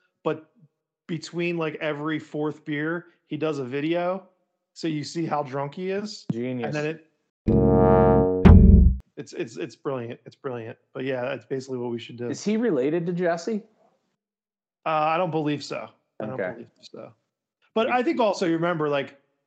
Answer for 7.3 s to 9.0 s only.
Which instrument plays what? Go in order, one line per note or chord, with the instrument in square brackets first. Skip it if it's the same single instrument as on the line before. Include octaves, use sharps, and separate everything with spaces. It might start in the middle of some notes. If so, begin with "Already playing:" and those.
[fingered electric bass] C#2 A2 [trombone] F#2
[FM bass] E1 [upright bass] C2 F2 [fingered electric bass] F#3 G3 A3